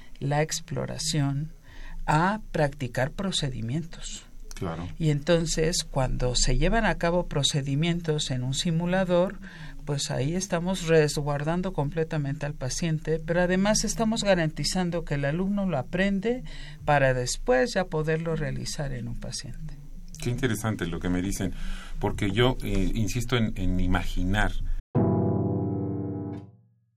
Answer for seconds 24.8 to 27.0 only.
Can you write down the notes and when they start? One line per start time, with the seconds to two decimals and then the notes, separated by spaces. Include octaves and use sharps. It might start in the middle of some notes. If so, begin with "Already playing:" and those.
24.95 G2 A#2 D3 E3 F#3